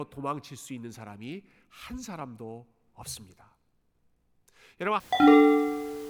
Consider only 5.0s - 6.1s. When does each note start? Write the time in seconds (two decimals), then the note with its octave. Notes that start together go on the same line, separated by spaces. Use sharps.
5.12 F#5
5.20 D4
5.27 A4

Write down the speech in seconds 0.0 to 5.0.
도망칠 수 있는 사람이 한 사람도 없습니다. 여러분